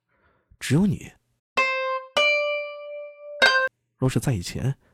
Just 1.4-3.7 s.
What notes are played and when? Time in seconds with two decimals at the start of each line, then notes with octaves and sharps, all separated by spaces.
1.57 C5
2.17 D5
3.42 C5 G6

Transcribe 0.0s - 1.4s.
只有你。